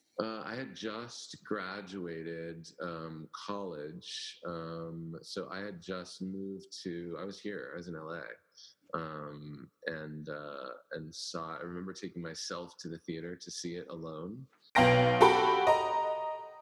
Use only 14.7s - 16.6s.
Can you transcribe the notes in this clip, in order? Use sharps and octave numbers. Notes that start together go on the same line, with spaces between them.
B1 B3 F5 G5 A#6 D7
F#4 G4 A4 G5 B5
D#5 A#5